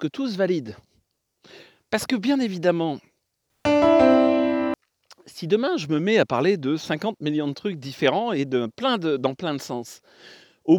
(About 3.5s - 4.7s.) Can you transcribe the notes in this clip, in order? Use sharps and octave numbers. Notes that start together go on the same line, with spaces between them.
D4
E4
C4